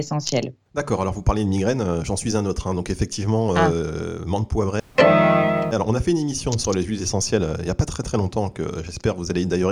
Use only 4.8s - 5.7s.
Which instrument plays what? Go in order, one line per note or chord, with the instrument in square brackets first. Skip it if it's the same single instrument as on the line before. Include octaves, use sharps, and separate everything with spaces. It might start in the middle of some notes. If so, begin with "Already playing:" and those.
[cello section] F2 D#3 [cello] G#3 E5 [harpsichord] C4 D4 A4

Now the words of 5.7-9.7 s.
Alors on a fait une émission sur les huiles essentielles euh, il n'y a pas très très longtemps que j'espère vous allez d'ailleurs